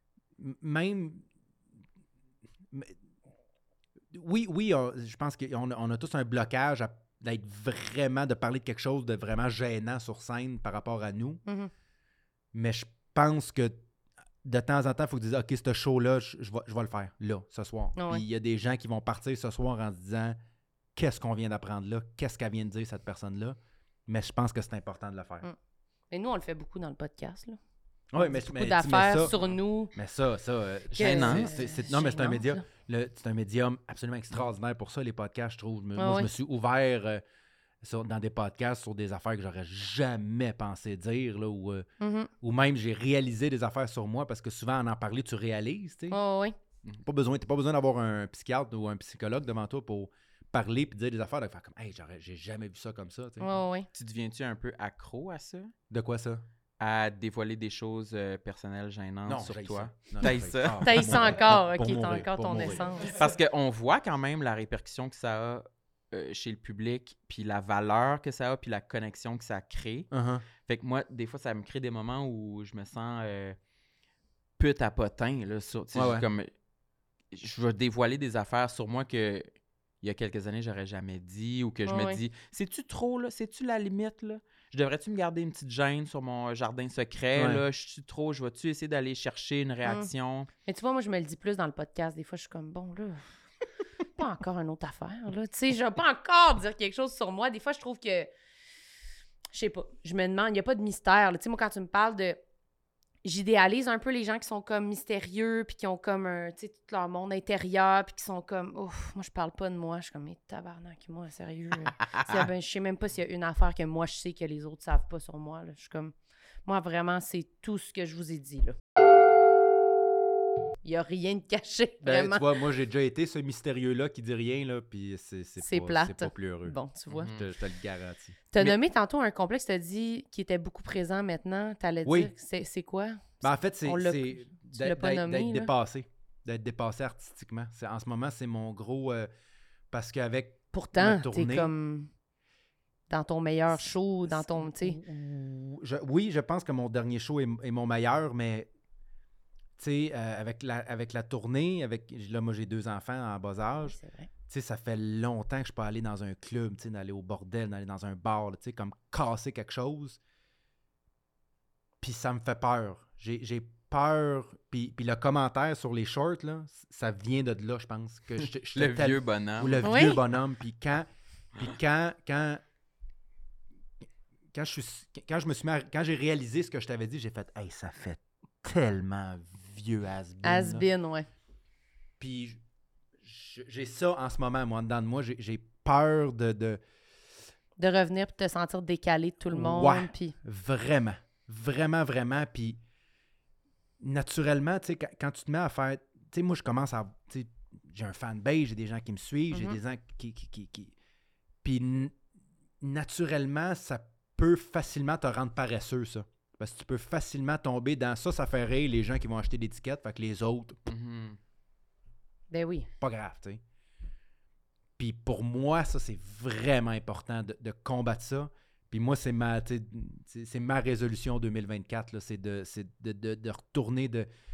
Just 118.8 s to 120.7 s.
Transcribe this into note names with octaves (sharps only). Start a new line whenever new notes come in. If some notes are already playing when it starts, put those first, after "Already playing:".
G4 A4 F5 F#5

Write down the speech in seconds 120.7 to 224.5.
Il y a rien de caché, Ben, vraiment. tu vois, moi, j'ai déjà été ce mystérieux-là qui dit rien, là, puis c'est c'est C'est pas, plate. c'est pas plus heureux. Bon, tu vois. Mhm. Je, te, je te le garantis. T'as Mais- nommé tantôt un complexe, t'as dit qui était beaucoup présent maintenant. T'allais Oui. dire, c'est c'est quoi? Ben, en fait, c'est On l'a- c'est tu l'as d'être pas d'être- nommé, d'être là? dépassé. D'être dépassé artistiquement. C'est- En ce moment, c'est mon gros... euh, parce qu'avec... Pourtant, t'es comme dans ton meilleur show, dans ton, je- oui, je pense que mon dernier show est, est mon meilleur, mais... Tu sais, euh, avec, la, avec la tournée, avec là, moi, j'ai deux enfants en bas âge. C'est vrai. Tu sais, ça fait longtemps que je peux aller dans un club, tu sais, d'aller au bordel, d'aller dans un bar, là, tu sais, comme casser quelque chose. Puis ça me fait peur. J'ai j'ai peur. Puis, puis le commentaire sur les shorts, là, ça vient de là, je pense. Que je, je- Le vieux bonhomme. Ou le Oui. vieux bonhomme. Puis quand, puis quand, quand, quand je suis, quand je me suis quand j'ai réalisé ce que je t'avais dit, j'ai fait, hey, ça fait tellement vieux has Has been, ouais. Puis j'ai ça en ce moment, moi, en dedans de moi. J'ai- peur de, de- De revenir puis te sentir décalé de tout le monde. Ouais. Puis Vraiment. Vraiment, vraiment. Puis naturellement, tu sais, quand, quand tu te mets à faire. Tu sais, moi, je commence à. tu sais, J'ai un fanbase, j'ai des gens qui me suivent, j'ai Mhm. des gens qui. qui, qui, qui- Puis naturellement, ça peut facilement te rendre paresseux, ça. Parce que tu peux facilement tomber dans ça, ça fait rire les gens qui vont acheter l'étiquette, fait que les autres, Mhm. ben oui. pas grave, tu sais. Puis pour moi, ça, c'est vraiment important de, de combattre ça. Puis moi, c'est ma, c'est ma résolution 2024, là, c'est de, c'est de, de- de retourner, de,